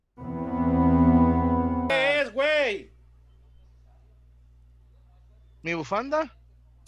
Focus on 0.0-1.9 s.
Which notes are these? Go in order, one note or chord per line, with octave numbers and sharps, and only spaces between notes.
E2 B3 C4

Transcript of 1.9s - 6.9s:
qué es, güey? ¿Mi bufanda?